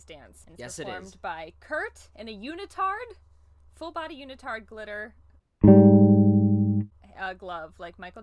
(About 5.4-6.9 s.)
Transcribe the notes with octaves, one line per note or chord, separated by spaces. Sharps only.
G#2 G3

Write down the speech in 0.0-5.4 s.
Dance, and it's Yes, it performed is. by Kurt in a unitard, full body unitard glitter